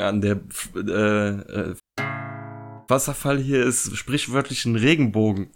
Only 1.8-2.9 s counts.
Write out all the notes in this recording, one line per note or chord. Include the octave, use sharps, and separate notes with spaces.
A2 C#3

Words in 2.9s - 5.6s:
Wasserfall hier ist sprichwörtlich ein Regenbogen.